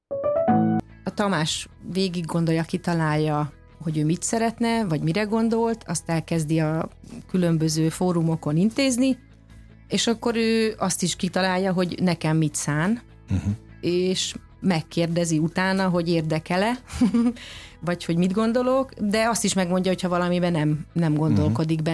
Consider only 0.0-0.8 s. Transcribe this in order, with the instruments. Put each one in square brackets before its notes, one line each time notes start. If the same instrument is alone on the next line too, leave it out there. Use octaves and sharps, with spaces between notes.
[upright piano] C#5
D5
E5
A2 E3 F#5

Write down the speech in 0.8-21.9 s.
a Tamás végig gondolja, kitalálja hogy ő mit szeretne, vagy mire gondolt, azt elkezdi a különböző fórumokon intézni, és akkor ő azt is kitalálja, hogy nekem mit szán, uh-huh. és megkérdezi utána, hogy érdekele, vagy hogy mit gondolok, de azt is megmondja, hogyha valamiben nem, nem gondolkodik uh-huh.